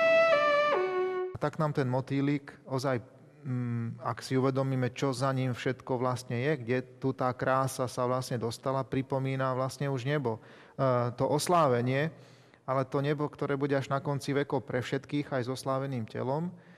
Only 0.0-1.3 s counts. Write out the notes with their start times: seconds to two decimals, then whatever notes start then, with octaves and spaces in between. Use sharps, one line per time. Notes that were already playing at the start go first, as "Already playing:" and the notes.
Already playing: E5
0.33 D5
0.75 F#4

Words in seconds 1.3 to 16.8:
tak nám ten motýlik ozaj Mm, ak si uvedomíme, čo za ním všetko vlastne je, kde tu tá krása sa vlastne dostala, pripomína vlastne už nebo. E, to oslávenie, ale to nebo, ktoré bude až na konci vekov pre všetkých, aj s osláveným telom,